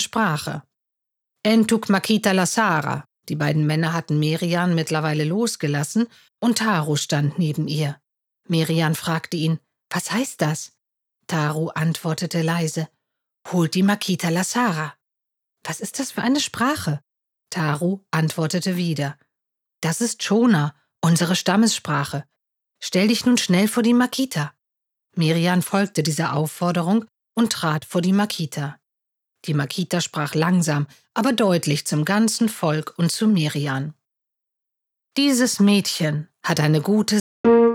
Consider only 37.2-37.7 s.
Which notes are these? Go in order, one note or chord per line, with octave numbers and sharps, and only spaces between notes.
A#3